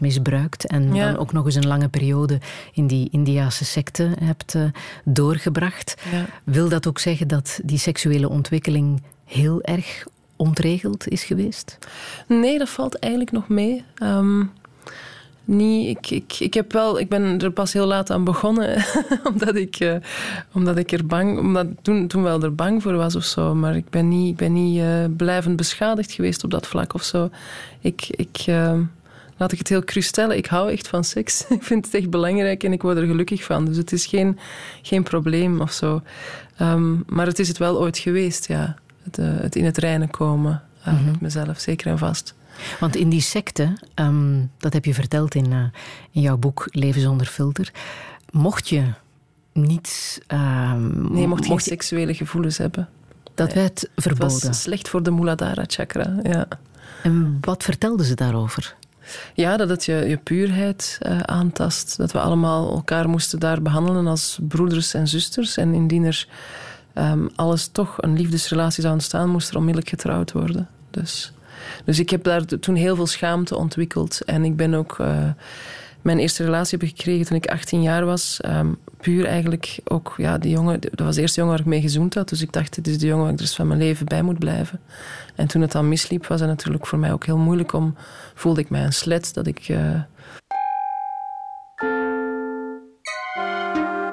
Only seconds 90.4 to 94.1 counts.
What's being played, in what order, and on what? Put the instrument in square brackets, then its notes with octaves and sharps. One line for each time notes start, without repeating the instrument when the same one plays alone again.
[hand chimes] G5 G#5
C4 A4 A5 F6 A6
[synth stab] D#5 B6 C#7 [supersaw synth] F#5 C6
[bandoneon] G3 F4
[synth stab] D#4 [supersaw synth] G4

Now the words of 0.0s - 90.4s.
misbruikt en Ja. dan ook nog eens een lange periode in die Indiase secte hebt eh, doorgebracht? Ja. Wil dat ook zeggen dat die seksuele ontwikkeling heel erg ontregeld is geweest? Nee, dat valt eigenlijk nog mee. Ehm, niet, ik, ik, ik, heb wel, ik ben er pas heel laat aan begonnen, omdat ik, eh, omdat ik er bang, omdat toen, toen wel er bang voor was of zo. Maar ik ben niet, ik ben niet eh, blijvend beschadigd geweest op dat vlak of zo. Ik, ik, ehm, laat ik het heel cru stellen, ik hou echt van seks. ik vind het echt belangrijk en ik word er gelukkig van. Dus het is geen, geen probleem of zo. Ehm, maar het is het wel ooit geweest, ja. Het, eh, het in het reinen komen eh, met mezelf, zeker en vast. Want in die secte, ehm, dat heb je verteld in, eh, in jouw boek Leven zonder filter, mocht je niet... ehm, Nee, je mocht je- seksuele gevoelens hebben. dat werd verboden. was slecht voor de Muladhara chakra. Ja, En wat vertelden ze daarover? ja dat het je, je puurheid eh, aantast. Dat we allemaal elkaar moesten daar behandelen als broeders en zusters. En indien er ehm, alles toch een liefdesrelatie zou ontstaan, moest er onmiddellijk getrouwd worden. Dus, dus ik heb daar toen heel veel schaamte ontwikkeld. En ik ben ook... eh, mijn eerste relatie heb gekregen toen ik 18 jaar was. Ehm, puur eigenlijk ook, ja, die jongen, dat was de eerste jongen waar ik mee gezoend had. Dus ik dacht, dit is de jongen waar ik de rest van mijn leven bij moet blijven. En toen het dan misliep, was het natuurlijk voor mij ook heel moeilijk om... Voelde ik mij een slet, dat ik... eh,